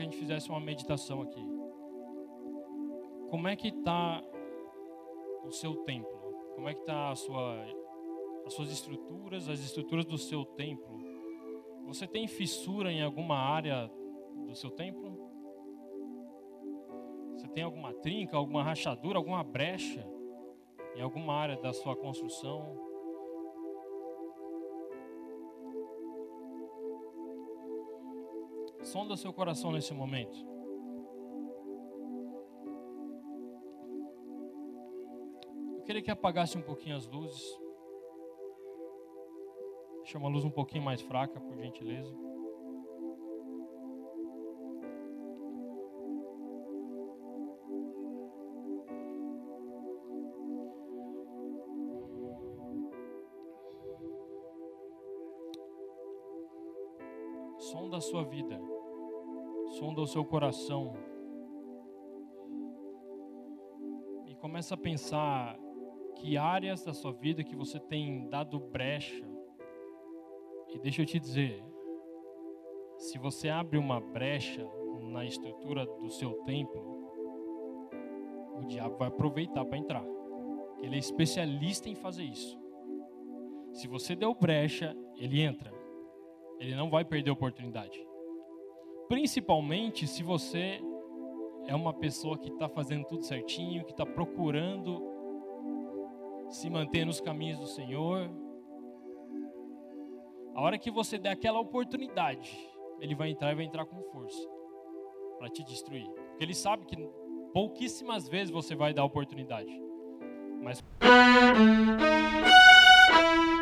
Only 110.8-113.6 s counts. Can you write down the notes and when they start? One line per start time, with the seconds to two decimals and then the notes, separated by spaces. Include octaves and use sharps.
111.03 B3
111.54 A3
111.99 D#4
112.44 F#5
113.12 E4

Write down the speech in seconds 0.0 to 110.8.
a gente fizesse uma meditação aqui. Como é que está o seu templo? Como é que está sua, as suas estruturas, as estruturas do seu templo? Você tem fissura em alguma área do seu templo? Você tem alguma trinca, alguma rachadura, alguma brecha em alguma área da sua construção? Sonda seu coração nesse momento. Eu queria que apagasse um pouquinho as luzes. Deixa uma luz um pouquinho mais fraca, por gentileza. Sonda a sua vida, sonda o seu coração. E começa a pensar que áreas da sua vida que você tem dado brecha e deixa eu te dizer, se você abre uma brecha na estrutura do seu templo, o diabo vai aproveitar para entrar. Ele é especialista em fazer isso. Se você deu brecha, ele entra. Ele não vai perder a oportunidade. Principalmente se você é uma pessoa que está fazendo tudo certinho, que está procurando se manter nos caminhos do Senhor, a hora que você der aquela oportunidade, ele vai entrar e vai entrar com força para te destruir. Porque ele sabe que pouquíssimas vezes você vai dar oportunidade. Mas